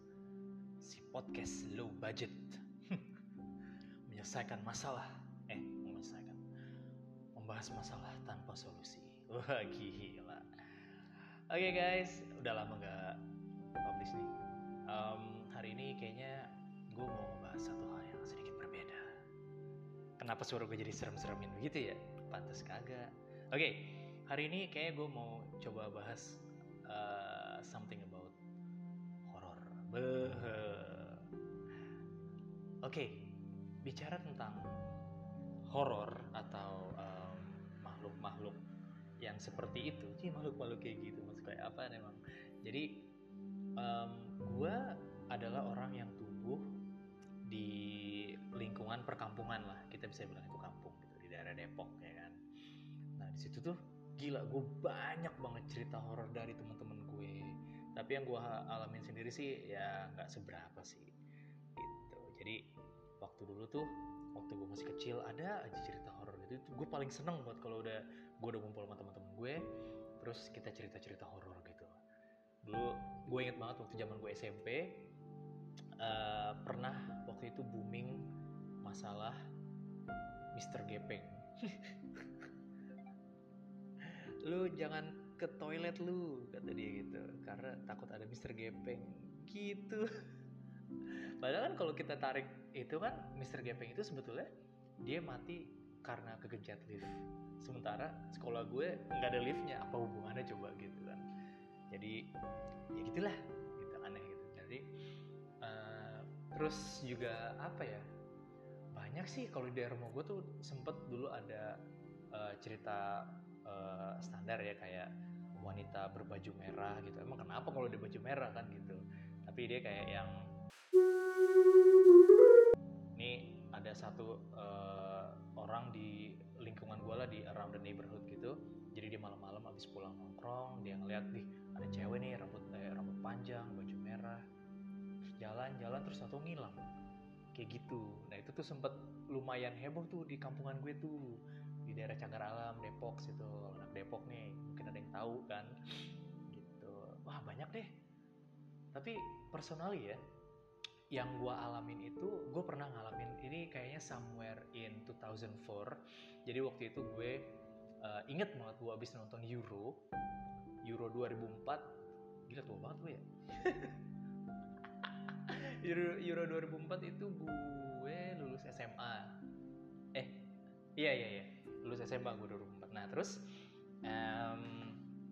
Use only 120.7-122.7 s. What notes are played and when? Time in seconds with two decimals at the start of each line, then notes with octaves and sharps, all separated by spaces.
120.94 F#4
122.04 F#4
122.09 F4
122.19 F#4
122.29 G#4
122.39 B4
122.48 A#4